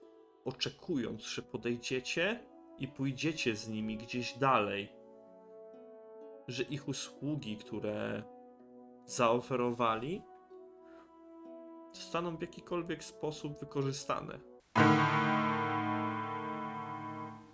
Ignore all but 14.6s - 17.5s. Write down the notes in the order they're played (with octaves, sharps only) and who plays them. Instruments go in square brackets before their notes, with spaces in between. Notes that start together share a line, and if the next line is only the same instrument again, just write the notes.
[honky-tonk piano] A2 D3 D#3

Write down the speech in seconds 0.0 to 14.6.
oczekując, że podejdziecie i pójdziecie z nimi gdzieś dalej. Że ich usługi, które zaoferowali, zostaną w jakikolwiek sposób wykorzystane.